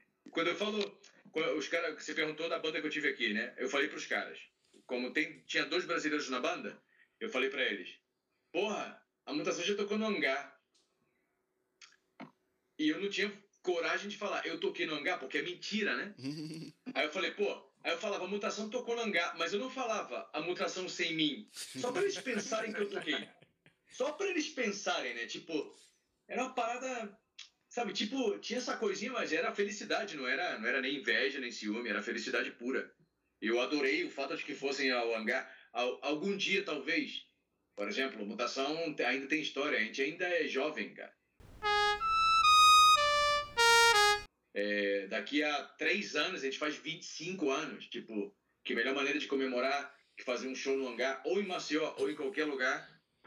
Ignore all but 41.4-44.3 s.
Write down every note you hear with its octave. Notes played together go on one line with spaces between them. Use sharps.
G#4
E6
D#6
D5
A#4
G#4